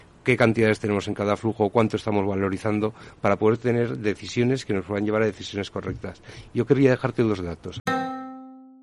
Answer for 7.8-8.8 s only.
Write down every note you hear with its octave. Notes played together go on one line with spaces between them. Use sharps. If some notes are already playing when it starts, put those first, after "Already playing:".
C4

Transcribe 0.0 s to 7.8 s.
qué cantidades tenemos en cada flujo, cuánto estamos valorizando para poder tener decisiones que nos puedan llevar a decisiones correctas. Yo quería dejarte dos datos.